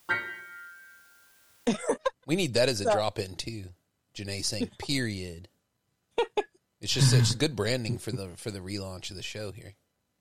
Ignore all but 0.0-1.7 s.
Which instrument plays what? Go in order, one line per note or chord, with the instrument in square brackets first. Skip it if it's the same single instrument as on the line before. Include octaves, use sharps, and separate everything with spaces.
[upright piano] F6 G6 A#6 B6 C#7